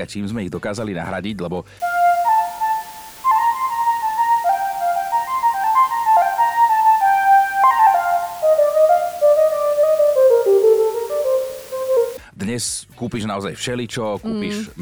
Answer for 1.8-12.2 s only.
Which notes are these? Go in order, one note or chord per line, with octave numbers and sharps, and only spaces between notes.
F5
A#5
A5
A5
C6
A5
A#5
C6
A#5
A#5
A5
A#5
F5
G5
F5
G5
A#5
C6
A#5
G5
A5
C6
A#5
A5
F5
G5
A#5
A#5
A5
A5
G5
C6
A#5
A5
G5
F5
D#5
D5
D#5
F5
D5
D#5
D5
D5
D#5
D5
C5
A#4
G4
A4
A4
A#4
D5
C5
C5
C5
A#4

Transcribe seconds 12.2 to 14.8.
dnes kúpiš naozaj všeličo, kúpiš mm.